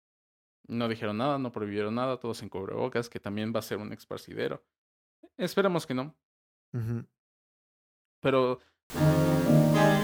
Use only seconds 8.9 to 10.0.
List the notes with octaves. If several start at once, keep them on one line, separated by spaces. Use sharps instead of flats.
F2 D3 D#3
D#3 A#3 D5
G3 G#3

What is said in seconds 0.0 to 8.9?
No dijeron nada, no prohibieron nada, todos en cubrebocas, que también va a ser un esparcidero. Esperemos que no. Pero,